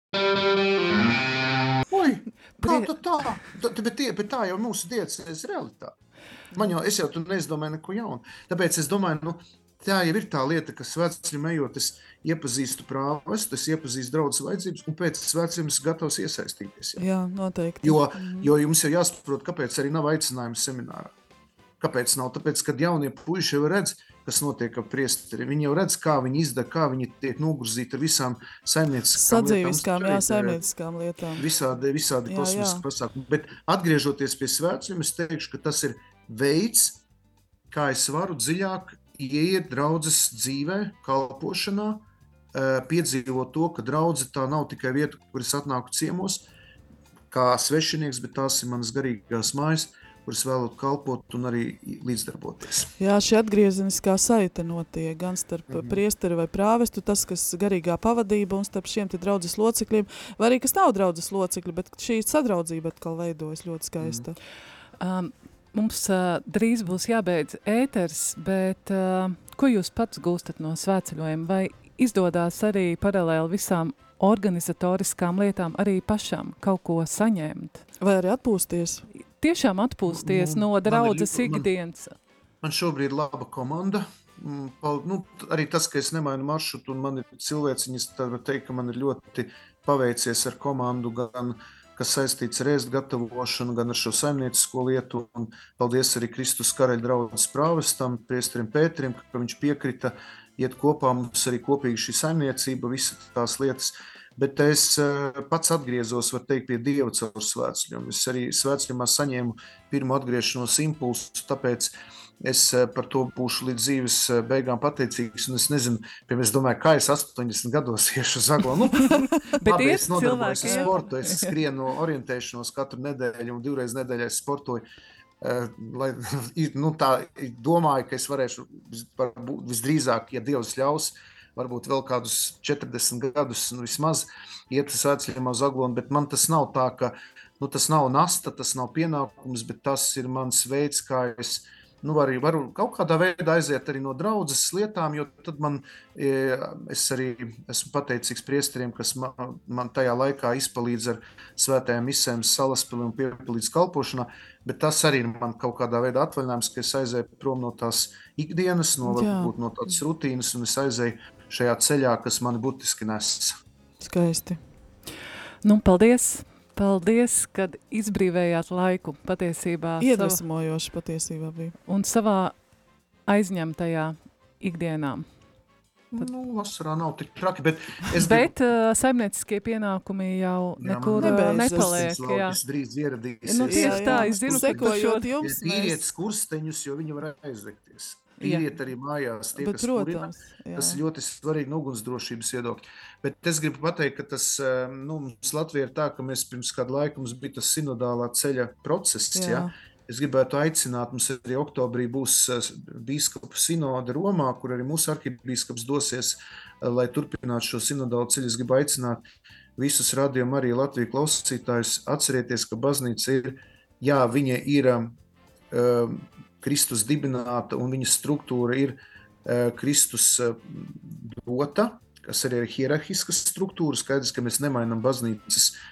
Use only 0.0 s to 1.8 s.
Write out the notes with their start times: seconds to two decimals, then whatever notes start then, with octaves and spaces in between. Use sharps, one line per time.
0.14 G3
0.36 G3
0.57 G3
0.78 F3
0.90 G#2
0.99 A#2
1.10 C3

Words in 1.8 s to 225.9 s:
Oi, kā tad tā? Bet, tie, bet tā jau mūsu diecēs realitāte. Man jau, es jau tur neizdomāju neko jaunu. Tāpēc es domāju, nu, tā jau ir tā lieta, ka svētceļam ejot, es iepazīstu prāvestu, es iepazīstu draudzes vajadzības, un pēc svētceļiem es gatavs iesaistīties. Jā, jā noteikti. Jo, jo jums jau jāsaprot, kāpēc arī nav aicinājums seminārā. Kāpēc nav? Tāpēc, kad jaunie puiši jau redz, kas notiek ar priesteri, viņi jau redz, kā viņi izdara, kā viņi tiek nogurzīti ar visām saimnieciskām lietām. Jā, saimnieciskām lietām. Visādi, visādi kosmiski pasākumi. Bet atgriežoties pie svētceļiem, es teikšu, ka tas ir veids, kā es varu dziļāk ieiet draudzes dzīvē, kalpošanā, piedzīvot to, ka draudzene tā nav tikai vieta, kur es atnāku ciemos, kā svešinieks, bet tās ir manas garīgās mājas. kuras vēlot kalpot un arī līdzdarboties. Jā, šī atgriezeniskā saite notiek gan starp mm -hmm. priesteri vai prāvestu, tas, kas garīgā pavadība un starp šiem te draudzes locekļiem, vai arī kas nav draudzes locekļi, bet šī sadraudzība atkal veidojas ļoti skaista. Mm. Um, mums uh, drīz būs jābeidz ēters, bet uh, ko jūs pats gūstat no svētceļojuma? Vai izdodas arī paralēli visām organizatoriskām lietām arī pašam kaut ko saņemt? Vai arī atpūsties? Tiešām atpūsties Nu, no man ir- draudzes man- ikdienas. Man šobrīd ir laba komanda. Mm, Nu, arī tas, ka es nemainu maršrutu, un man ir cilvēciņas, tad var teikt, ka man ir ļoti paveicies ar komandu, gan kas saistīts ar ēst gatavošanu, gan ar šo saimniecisko lietu. Un paldies arī Kristus karaļa draudzes prāvestam, priesterim Pēterim, ka viņš piekrita iet kopā mums arī kopīgi šī saimniecība, visas tās lietas. Bet es eh, pats atgriezos, var teikt, pie Dieva caur svētceļiem. Es arī svētceļā saņēmu pirmo atgriešanos impulsu, tāpēc es eh, par to būšu līdz dzīves eh, beigām pateicīgs. Un es nezinu, piemēram, es domāju, kā es 80 gados iešu uz Aglo. Nu, Bet labi, es nodarbojos ar sportu, es skrienu orientēšanos katru nedēļu un divreiz nedēļā es sportoju. Eh, Lai, nu, tā, domāju, ka es varēšu visdrīzāk, ja Dievs ļaus, varbūt vēl kādus 40 gadus nu, vismaz iet uz svētceļiem uz Aglonu, bet man tas nav tā, ka nu, tas nav nasta, tas nav pienākums, bet tas ir mans veids, kā es nu, varu, varu kaut kādā veidā aiziet arī no draudzes lietām, jo tad man, e, es arī esmu pateicīgs priesteriem, kas man, man tajā laikā izpalīdz ar svētajām misēm salaspili un piepalīdz kalpošanā, bet tas arī man kaut kādā veidā atvaļinājums, ka es aizēju prom no tās ikdienas, no, varbūt no tādas rutīnas, un es aizēju šajā ceļā, kas mani būtiski nes. Skaisti. Nu, paldies! Paldies, kad izbrīvējāt laiku patiesībā. Iedvesmojoši patiesībā bija. Un savā aizņemtajā ikdienā. Tad... Nu, vasarā nav tik traki, bet es Bet uh, saimnieciskie pienākumi jau Jā, nekur uh, nebeidzas. nepaliek. Jā. Tas drīz ieradīsies. Nu, tieši tā, es zinu, ka sekojot jums, Tīriet mēs, skursteņus, jo viņi var aizvekties. Jā. Tīriet arī mājās. Tie, bet, kurina, protams, jā. Tas ir ļoti svarīgi no ugunsdrošības viedokļa. Bet es gribu pateikt, ka tas eh, nu, mums Latvijā ir tā, ka mēs pirms kāda laika mums bija tas sinodālā ceļa process. Jā. Ja? Es gribētu aicināt, mums arī oktobrī būs eh, biskupu sinode Romā, kur arī mūsu arhibīskaps dosies, eh, lai turpinātu šo sinodālo ceļu. Es gribu aicināt visus radiomu arī Latvijas klausītājus atcerieties, ka baznīca ir, jā, viņa ir um, Kristus dibināta un viņa struktūra ir uh, Kristus uh, dota, kas arī ir hierarhiska struktūra. Skaidrs, ka mēs nemainām baznīcas